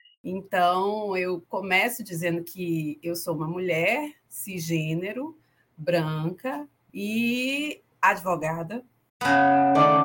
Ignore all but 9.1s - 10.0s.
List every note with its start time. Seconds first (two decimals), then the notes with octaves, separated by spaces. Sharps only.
9.21 C#3 B3
9.75 D#3 A3 D5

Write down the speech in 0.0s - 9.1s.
Então, eu começo dizendo que eu sou uma mulher cisgênero, branca e advogada